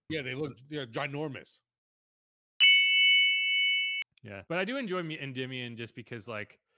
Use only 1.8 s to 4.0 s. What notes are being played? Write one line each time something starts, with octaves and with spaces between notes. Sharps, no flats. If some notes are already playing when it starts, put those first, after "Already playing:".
C#7 E7 F#7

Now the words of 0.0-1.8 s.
Yeah, they look they're ginormous.